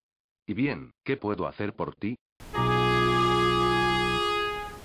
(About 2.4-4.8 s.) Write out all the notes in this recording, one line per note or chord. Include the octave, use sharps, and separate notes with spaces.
B1 F4 G#4 A#5 D6